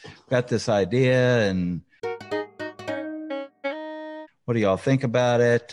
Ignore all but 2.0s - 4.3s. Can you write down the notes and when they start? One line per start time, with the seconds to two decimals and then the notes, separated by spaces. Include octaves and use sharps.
2.03 F#4 A#4
2.21 F#4
2.31 D#4 G#4
2.60 D#4 F#4
2.79 F#4
2.88 C#4 D#4
3.30 C#4
3.64 C#4
3.72 D#4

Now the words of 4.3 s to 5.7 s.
what do y'all think about it?